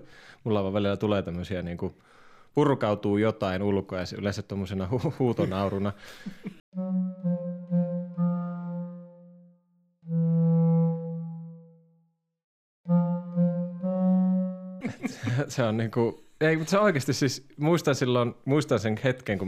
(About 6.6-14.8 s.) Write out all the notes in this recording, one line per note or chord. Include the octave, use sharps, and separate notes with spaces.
F#3
F3
F3
F3
E3
F3
F3
F#3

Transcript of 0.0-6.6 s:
Mulla vaan välillä tulee tämmöisiä niin kuin purkautuu jotain ulkoa ja yleensä tuommoisena hu- huutonauruna.